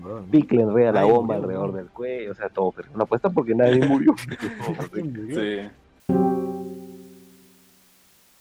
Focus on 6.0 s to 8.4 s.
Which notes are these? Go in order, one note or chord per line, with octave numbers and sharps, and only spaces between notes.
F#3 C4 G4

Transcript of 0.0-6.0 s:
apuesta, weón. Pick le enreda la bomba murió, alrededor del cuello, o sea, todo, pero una apuesta porque nadie murió. Sí.